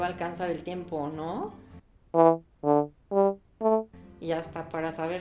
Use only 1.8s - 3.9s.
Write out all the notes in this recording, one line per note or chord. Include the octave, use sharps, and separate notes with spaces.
E3
D3
G3
A3